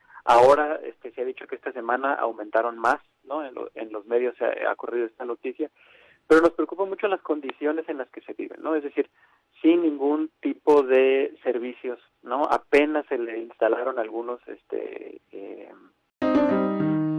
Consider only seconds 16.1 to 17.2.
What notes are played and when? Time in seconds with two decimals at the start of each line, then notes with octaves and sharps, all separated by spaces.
16.22 C4 D#4
16.35 D4
16.49 G3 D#4
16.80 D#3